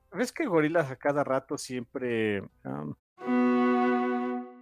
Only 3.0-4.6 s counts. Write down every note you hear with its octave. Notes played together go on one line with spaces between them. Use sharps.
B3 F#4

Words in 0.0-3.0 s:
Ves que Gorilas a cada rato siempre.